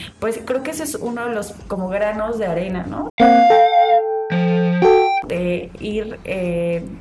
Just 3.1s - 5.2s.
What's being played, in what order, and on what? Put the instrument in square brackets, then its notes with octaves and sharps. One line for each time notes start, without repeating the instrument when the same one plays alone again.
[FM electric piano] A#3 C4 F#5 [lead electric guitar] F5
[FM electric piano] A4 G5
[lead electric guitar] F3
[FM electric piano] F#4 A4 [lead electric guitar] G5